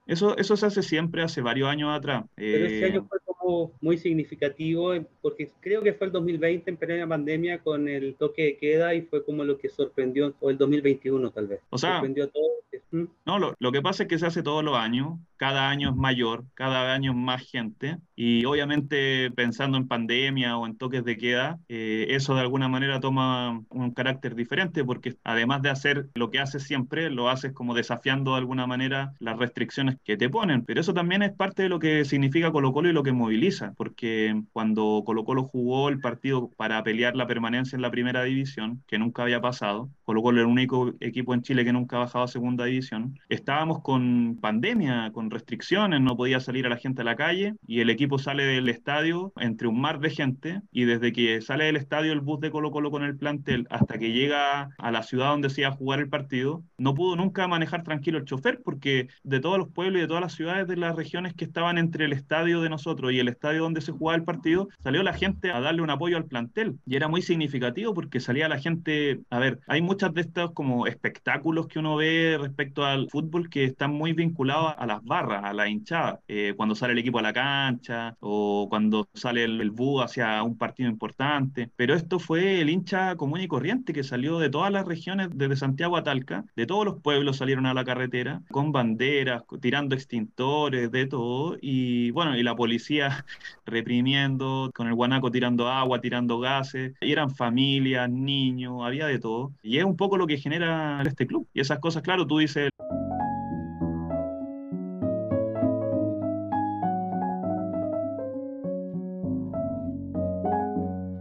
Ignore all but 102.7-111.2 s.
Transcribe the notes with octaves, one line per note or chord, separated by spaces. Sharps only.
D#5
F#1 E5
F#5
F#1 G#5
E2
E2
C#4 E5
C#4
F#3
A2 D#5
A2 C#5
E5
A2 D#5
C#5
G#2 D#5
G#2 E5
G#2 G#5
F#3 F#5
F#3 F#5
G#5
F#5
G#2 E5
F#5
E5
G#2 E5
D#5
E5
C#4
C5
C#4
F#3 C#5
F#3
G#1
F#1 E5
F#1
F#2 D#5
G#3 F#5
G#5
F#5
F#2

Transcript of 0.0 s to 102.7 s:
Eso, eso se hace siempre, hace varios años atrás. Pero eh, ese año fue como muy significativo porque creo que fue el 2020 en plena pandemia con el toque de queda y fue como lo que sorprendió, o el 2021 tal vez. O sea, sorprendió a todos. ¿Mm? No, lo, lo que pasa es que se hace todos los años, cada año es mayor, cada año es más gente y obviamente pensando en pandemia o en toques de queda, eh, eso de alguna manera toma un carácter diferente porque además de hacer lo que haces siempre, lo haces como desafiando de alguna manera las restricciones que te ponen. Pero eso también es parte de lo que significa Colo Colo y lo que moviliza, porque cuando Colo Colo jugó el partido para pelear la permanencia en la primera división, que nunca había pasado, Colo Colo era el único equipo en Chile que nunca ha bajado a segunda división, estábamos con pandemia, con restricciones, no podía salir a la gente a la calle y el equipo sale del estadio entre un mar de gente y desde que sale del estadio el bus de Colo Colo con el plantel hasta que llega a la ciudad donde se iba a jugar el partido, no pudo nunca manejar tranquilo el chofer porque de todos los pueblos y de todas las ciudades de las regiones que estaban entre el estadio de nosotros y el estadio donde se jugaba el partido, salió la gente a darle un apoyo al plantel y era muy significativo porque salía la gente, a ver, hay de estos como espectáculos que uno ve respecto al fútbol que están muy vinculados a las barras, a la hinchada, eh, cuando sale el equipo a la cancha o cuando sale el, el bus hacia un partido importante, pero esto fue el hincha común y corriente que salió de todas las regiones, desde Santiago a Talca, de todos los pueblos salieron a la carretera con banderas, tirando extintores, de todo, y bueno, y la policía reprimiendo, con el guanaco tirando agua, tirando gases, y eran familias, niños, había de todo, y es un poco lo que genera este club, y esas cosas, claro, tú dices